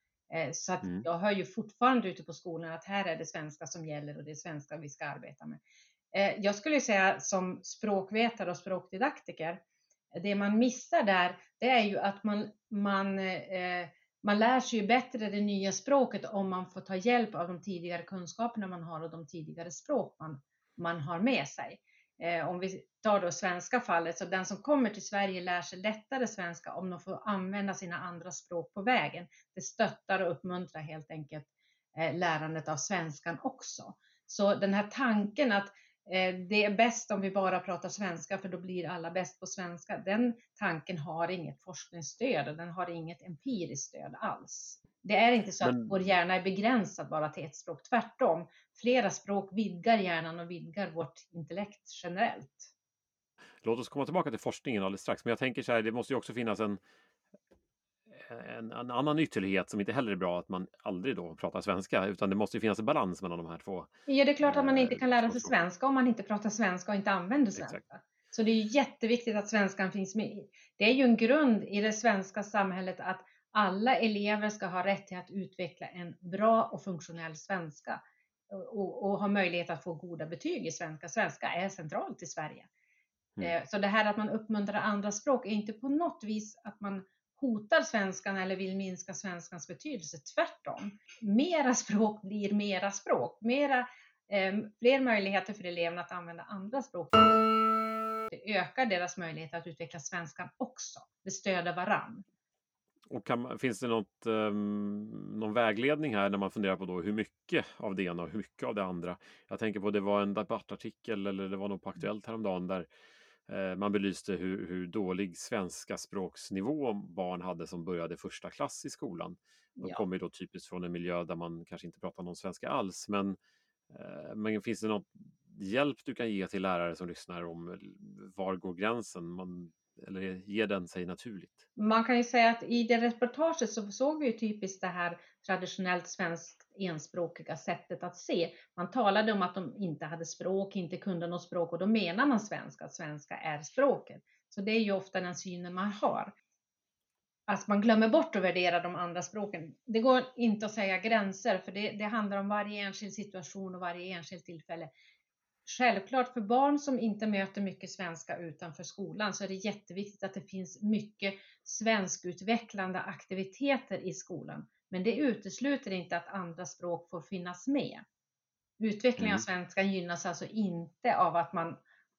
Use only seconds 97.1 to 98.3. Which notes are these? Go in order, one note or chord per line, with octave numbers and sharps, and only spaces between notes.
A3 E6 F7